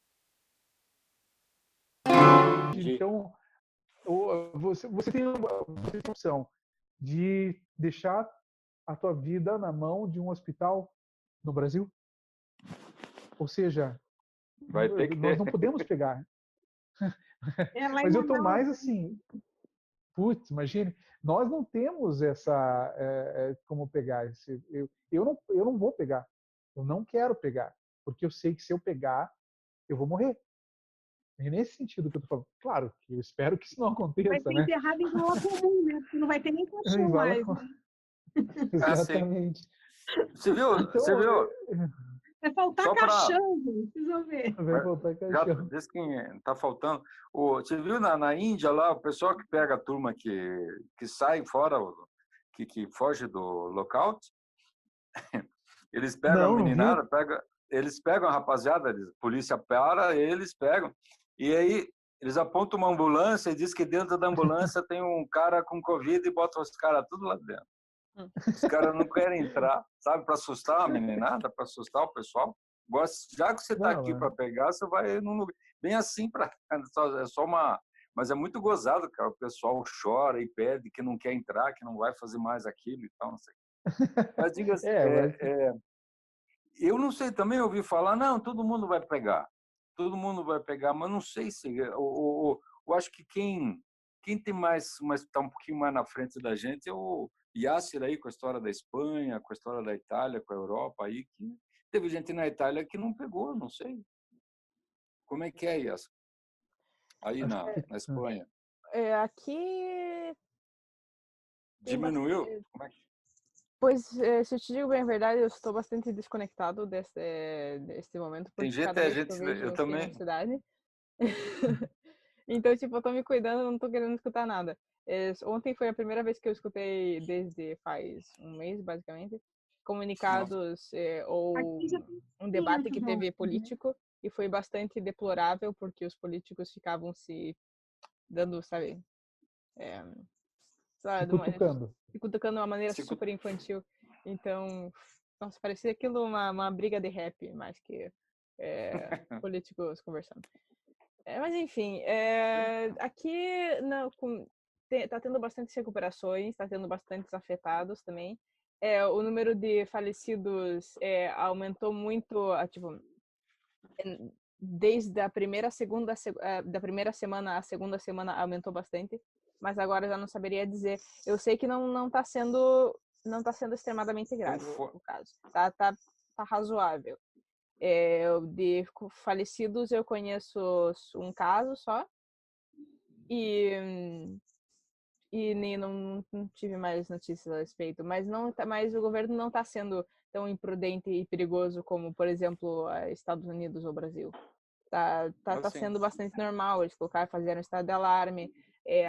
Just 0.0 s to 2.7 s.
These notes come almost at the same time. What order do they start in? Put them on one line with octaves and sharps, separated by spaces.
C4 F4 E3 D3 F#3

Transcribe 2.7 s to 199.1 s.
Entendi. Então você, você, tem, você tem a opção de deixar a tua vida na mão de um hospital no Brasil. Ou seja, Vai ter que nós não podemos pegar. É, Mas eu estou mais assim, putz, imagine, nós não temos essa é, é, como pegar esse, eu, eu não eu não vou pegar, eu não quero pegar, porque eu sei que se eu pegar eu vou morrer. É nesse sentido que eu tô falando. Claro, que eu espero que isso não aconteça, vai ser né? enterrado em vala comum, né? Não vai ter nem caixão mais. Né? Exatamente. Ah, você viu? Então, você viu? Vai faltar Só caixão, pra... precisa ver. Vai faltar caixão. Já, que tá faltando. O, você viu na, na Índia lá, o pessoal que pega a turma que, que sai fora, que, que foge do lockout, eles pegam não, a meninada, pega, eles pegam a rapaziada, a polícia para, eles pegam, e aí eles apontam uma ambulância e diz que dentro da ambulância tem um cara com Covid e botam os caras tudo lá dentro. Hum. Os caras não querem entrar, sabe, para assustar a meninada, para assustar o pessoal. Já que você está aqui é. para pegar, você vai num lugar bem assim para é só uma, mas é muito gozado, cara. O pessoal chora e pede que não quer entrar, que não vai fazer mais aquilo e tal, não sei. Mas diga assim, é, é, é, eu não sei, também ouvi falar, não, todo mundo vai pegar, todo mundo vai pegar, mas não sei se, eu, eu, eu acho que quem quem tem mais, mas está um pouquinho mais na frente da gente é o Yasser aí com a história da Espanha, com a história da Itália, com a Europa aí, que teve gente na Itália que não pegou, não sei. Como é que é, Yasser? Aí na, na Espanha. É, aqui. Diminuiu? Como é que... Pois, é, se eu te digo bem a verdade, eu estou bastante desconectado desse, desse momento. Tem gente, a gente, eu, eu também. então, tipo, eu tô me cuidando, não tô querendo escutar nada. Ontem foi a primeira vez que eu escutei, desde faz um mês, basicamente, comunicados é, ou um debate que teve político e foi bastante deplorável porque os políticos ficavam se dando, sabe, é, sabe se cutucando. se cutucando de uma maneira se super infantil. Então, nossa, parecia aquilo uma, uma briga de rap, mais que é, políticos conversando. É, mas enfim, é, aqui não, com, está tendo bastante recuperações, está tendo bastantes afetados também. É, o número de falecidos é, aumentou muito, tipo, desde a primeira segunda é, da primeira semana à segunda semana aumentou bastante, mas agora já não saberia dizer. Eu sei que não não está sendo não está sendo extremadamente grave o caso. Tá tá, tá razoável. É, de falecidos eu conheço um caso só e e nem não, não, tive mais notícias a respeito. Mas não, tá, mas o governo não está sendo tão imprudente e perigoso como, por exemplo, Estados Unidos ou Brasil. Tá, tá, tá sendo bastante normal. Eles colocaram, fizeram estado de alarme. É,